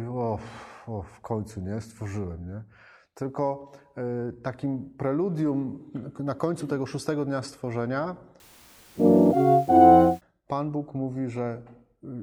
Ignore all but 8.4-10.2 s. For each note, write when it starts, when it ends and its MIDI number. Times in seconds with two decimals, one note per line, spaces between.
8.98 9.29 42
8.98 9.29 52
8.98 9.29 58
8.98 9.29 62
9.33 9.57 49
9.33 9.57 66
9.33 9.57 77
9.69 10.09 41
9.69 10.09 60
9.69 10.09 64
9.69 10.09 78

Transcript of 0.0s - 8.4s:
o, o w końcu, nie, stworzyłem, nie? Tylko e, takim preludium na końcu tego szóstego dnia stworzenia